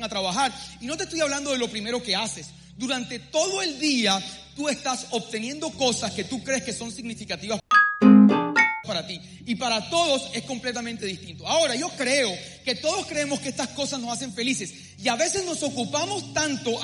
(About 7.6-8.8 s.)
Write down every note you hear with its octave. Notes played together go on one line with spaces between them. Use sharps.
D#6 G#6
G#3 C4 G#4
D4 G#4 A5
A5 F6 A#6 C#7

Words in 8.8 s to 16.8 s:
para ti. Y para todos es completamente distinto. Ahora, yo creo que todos creemos que estas cosas nos hacen felices. Y a veces nos ocupamos tanto